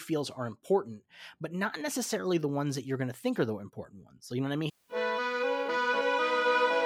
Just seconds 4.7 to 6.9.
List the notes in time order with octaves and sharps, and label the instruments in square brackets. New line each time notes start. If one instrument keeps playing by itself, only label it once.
[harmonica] A3 [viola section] B4
[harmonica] B3
C#4
[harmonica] E3 B3 [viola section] B4
[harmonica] A3 C#4
B3 D#4
B3 D#4
C#4 E4